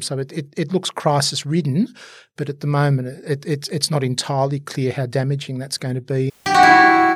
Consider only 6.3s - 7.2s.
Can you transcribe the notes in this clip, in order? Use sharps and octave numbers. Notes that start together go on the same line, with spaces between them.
G4
F#4
E4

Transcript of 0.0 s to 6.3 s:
so it, it, it, looks crisis ridden, but at the moment it, it, it's not entirely clear how damaging that's going to be